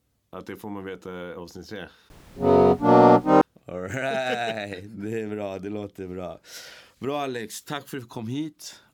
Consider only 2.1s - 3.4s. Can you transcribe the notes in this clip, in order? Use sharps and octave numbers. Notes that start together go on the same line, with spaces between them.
F#2 C#3 F#3 B3
B2 F#3 A#3 D4
D#3 G3 C4 D#4